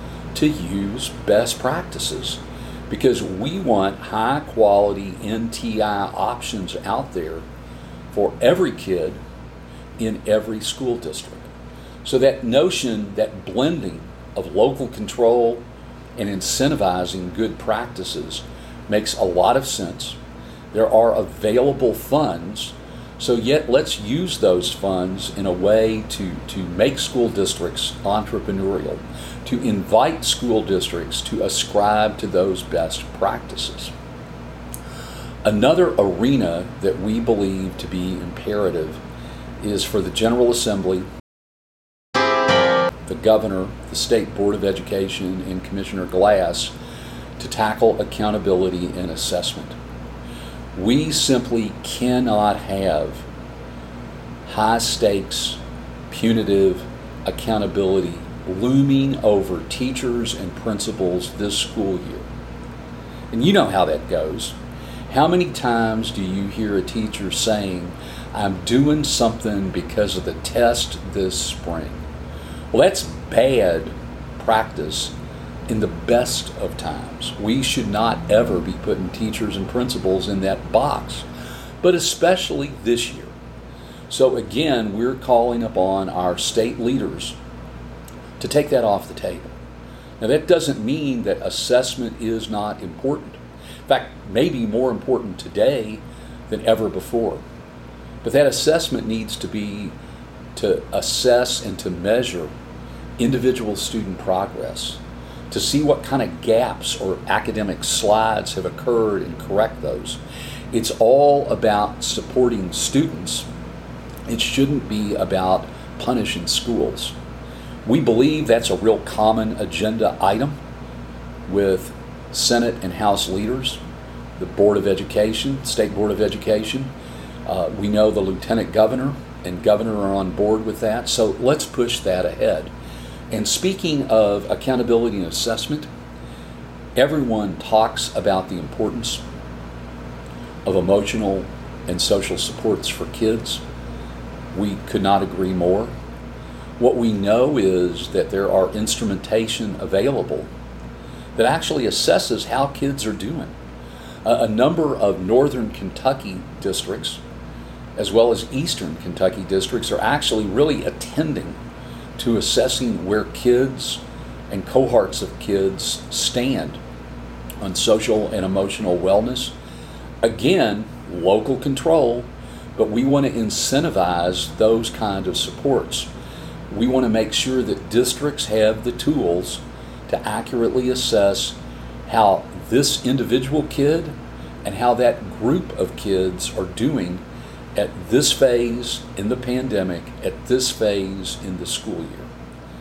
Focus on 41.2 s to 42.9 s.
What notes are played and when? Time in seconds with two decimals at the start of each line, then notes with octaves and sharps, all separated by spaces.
42.14 C4 E4 G4 G#4
42.48 F3 A#4 D5 G5 B5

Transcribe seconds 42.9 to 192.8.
the Governor, the State Board of Education, and Commissioner Glass to tackle accountability and assessment. We simply cannot have high stakes, punitive accountability looming over teachers and principals this school year. And you know how that goes. How many times do you hear a teacher saying, I'm doing something because of the test this spring? Well, that's bad practice in the best of times. We should not ever be putting teachers and principals in that box, but especially this year. So, again, we're calling upon our state leaders to take that off the table. Now, that doesn't mean that assessment is not important. In fact, maybe more important today than ever before. But that assessment needs to be to assess and to measure individual student progress, to see what kind of gaps or academic slides have occurred and correct those. It's all about supporting students. It shouldn't be about punishing schools. We believe that's a real common agenda item with Senate and House leaders, the Board of Education, State Board of Education. Uh, we know the Lieutenant Governor and Governor are on board with that, so let's push that ahead. And speaking of accountability and assessment, everyone talks about the importance of emotional and social supports for kids. We could not agree more. What we know is that there are instrumentation available that actually assesses how kids are doing. A, number of northern Kentucky districts, as well as eastern Kentucky districts, are actually really attending to assessing where kids and cohorts of kids stand on social and emotional wellness. Again, local control, but we want to incentivize those kind of supports we want to make sure that districts have the tools to accurately assess how this individual kid and how that group of kids are doing at this phase in the pandemic, at this phase in the school year.